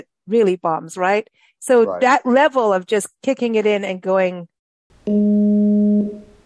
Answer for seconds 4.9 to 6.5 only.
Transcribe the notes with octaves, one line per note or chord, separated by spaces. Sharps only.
G#3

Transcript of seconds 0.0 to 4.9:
it really bombs, right? So right. that level of just kicking it in and going